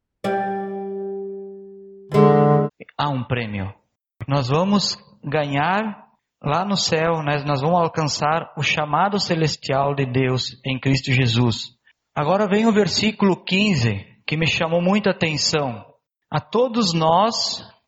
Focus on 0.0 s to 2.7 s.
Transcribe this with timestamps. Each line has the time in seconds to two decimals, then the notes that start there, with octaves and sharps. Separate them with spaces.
0.24 G3 D5
2.12 E2 D3 G#3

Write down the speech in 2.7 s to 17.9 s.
há um prêmio. Nós vamos ganhar lá no céu, né? nós vamos alcançar o chamado celestial de Deus em Cristo Jesus. Agora vem o versículo 15 que me chamou muita atenção. A todos nós